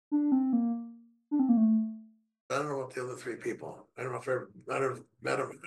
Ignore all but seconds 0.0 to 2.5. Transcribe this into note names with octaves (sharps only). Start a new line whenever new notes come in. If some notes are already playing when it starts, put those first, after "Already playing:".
D4
C4
A#3
D4
C4
A#3
A3